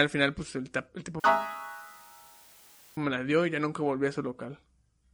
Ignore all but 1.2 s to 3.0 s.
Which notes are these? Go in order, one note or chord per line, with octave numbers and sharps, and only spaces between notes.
E5 G#5 A#5 C#6 D#6 F#6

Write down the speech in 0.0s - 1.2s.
al final, pues el, el tipo